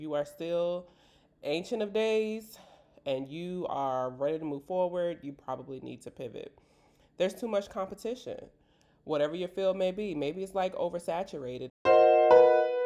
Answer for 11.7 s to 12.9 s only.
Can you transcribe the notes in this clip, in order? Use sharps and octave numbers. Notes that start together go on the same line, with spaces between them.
F4 A#4 C5 D#5 F#5
B4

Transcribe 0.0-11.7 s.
you are still ancient of days and you are ready to move forward, you probably need to pivot. There's too much competition. Whatever your field may be, maybe it's like oversaturated